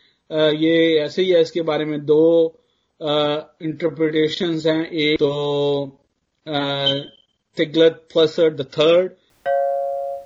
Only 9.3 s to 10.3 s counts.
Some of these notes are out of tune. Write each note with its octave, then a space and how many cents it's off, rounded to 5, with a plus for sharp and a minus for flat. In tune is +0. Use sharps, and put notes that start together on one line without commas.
C#5 +0 F5 +0